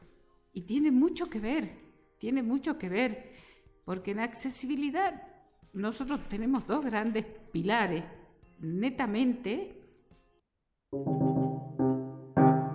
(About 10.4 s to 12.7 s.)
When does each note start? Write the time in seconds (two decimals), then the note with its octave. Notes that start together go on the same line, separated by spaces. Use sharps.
10.93 C#3
11.06 C3 D#3
11.20 C3 D#3
11.36 C3 D#3
11.79 C3
12.37 C3 D#3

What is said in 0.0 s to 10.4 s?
Y tiene mucho que ver, tiene mucho que ver, porque en accesibilidad nosotros tenemos dos grandes pilares. Netamente,